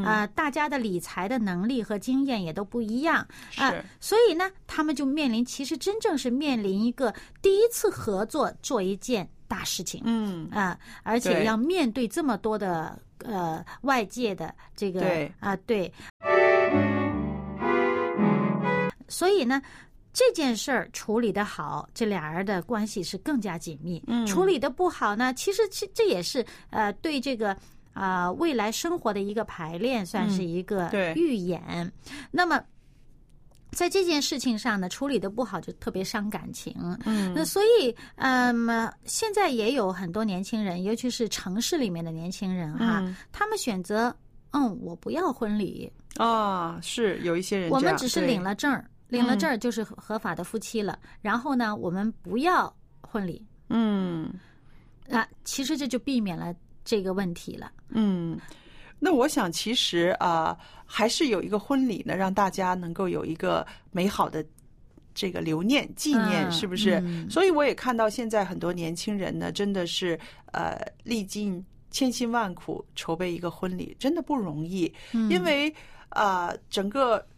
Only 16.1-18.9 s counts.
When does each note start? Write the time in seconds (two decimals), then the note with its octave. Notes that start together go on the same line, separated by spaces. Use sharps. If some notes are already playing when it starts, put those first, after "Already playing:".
16.24 F#4 G4 A4 D5 E5
16.68 G#2 C#4 D4 F#4
17.07 D2 G3
17.60 B3 F4 G4 G#4 B4
18.17 D3 E3 F#3 G#3 B3
18.59 F#3 G#4 B4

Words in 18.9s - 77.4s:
所以呢。这件事儿处理的好，这俩人的关系是更加紧密。嗯，处理的不好呢，其实这这也是呃对这个啊、未来生活的一个排练，算是一个预演。那么在这件事情上呢，处理的不好就特别伤感情。嗯那所以，嗯，现在也有很多年轻人，尤其是城市里面的年轻人哈，嗯他们选择，嗯，我不要婚礼，啊，是有一些人我们只是领了证儿，领了证儿就是合合法的夫妻了。然后呢，我们不要婚礼嗯啊，其实这就避免了这个问题了。嗯。那我想，其实啊、还是有一个婚礼呢，让大家能够有一个美好的这个留念、纪念，嗯是不是？嗯所以我也看到现在很多年轻人呢，真的是呃历尽千辛万苦筹备一个婚礼，真的不容易，嗯因为啊、整个。